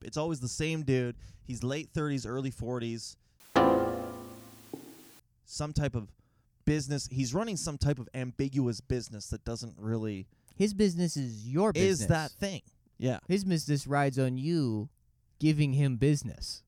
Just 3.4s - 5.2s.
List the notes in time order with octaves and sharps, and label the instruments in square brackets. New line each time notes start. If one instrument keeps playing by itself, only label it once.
[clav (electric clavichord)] A1 E2 B3 C4 F4 D5